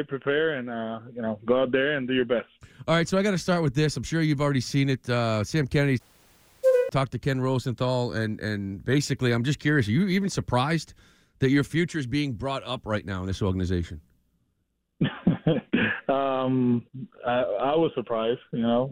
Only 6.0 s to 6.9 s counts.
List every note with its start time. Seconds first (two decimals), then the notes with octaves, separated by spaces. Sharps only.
6.64 C5
6.72 B4